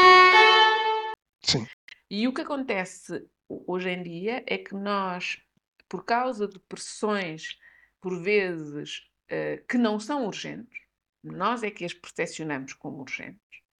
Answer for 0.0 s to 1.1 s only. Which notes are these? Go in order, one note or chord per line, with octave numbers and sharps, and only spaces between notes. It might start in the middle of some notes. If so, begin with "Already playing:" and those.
Already playing: F#4
A4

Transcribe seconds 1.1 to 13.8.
Sim. E o que acontece hoje em dia é que nós, por causa de pressões, por vezes, uh, que não são urgentes, nós é que as percepcionamos como urgentes,